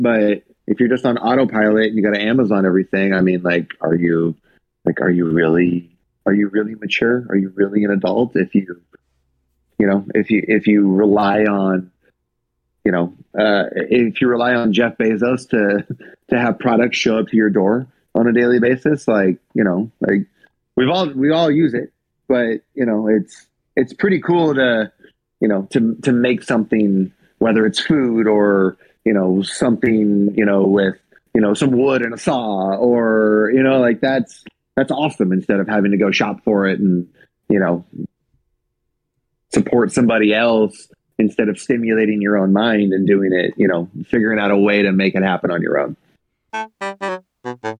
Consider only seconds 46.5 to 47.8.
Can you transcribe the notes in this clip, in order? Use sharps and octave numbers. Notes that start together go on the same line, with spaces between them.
A3
G3
G3
F#3
B2
A2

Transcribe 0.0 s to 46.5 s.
But if you're just on autopilot and you got to Amazon everything, I mean, like, are you like, are you really are you really mature? Are you really an adult if you, you know, if you if you rely on, you know, uh, if you rely on Jeff Bezos to to have products show up to your door on a daily basis, like you know, like we've all we all use it, but you know, it's it's pretty cool to you know to to make something whether it's food or you know something you know with you know some wood and a saw or you know like that's that's awesome instead of having to go shop for it and you know support somebody else instead of stimulating your own mind and doing it you know figuring out a way to make it happen on your own